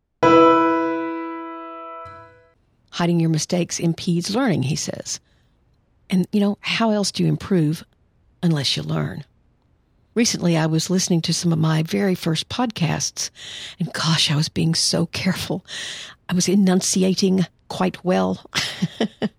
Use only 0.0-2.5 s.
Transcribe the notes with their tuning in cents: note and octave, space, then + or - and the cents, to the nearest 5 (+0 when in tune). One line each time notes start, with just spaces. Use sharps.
E4 +0 B4 +0